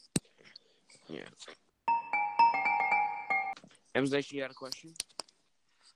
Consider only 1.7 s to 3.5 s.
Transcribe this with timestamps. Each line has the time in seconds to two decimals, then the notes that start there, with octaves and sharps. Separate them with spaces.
1.88 A#5
2.13 G#5
2.39 A#5
2.54 G5
2.65 G#5
2.80 G5
2.91 G#5
3.30 G5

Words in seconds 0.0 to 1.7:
Yeah.